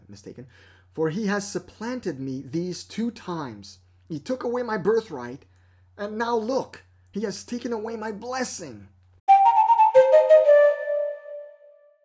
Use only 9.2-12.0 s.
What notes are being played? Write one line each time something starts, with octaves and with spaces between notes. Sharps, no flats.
G5
A#5
A5
A#5
A5
C5
D#5
D#5
D5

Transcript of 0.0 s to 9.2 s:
mistaken? For he has supplanted me these two times. He took away my birthright, and now look, he has taken away my blessing.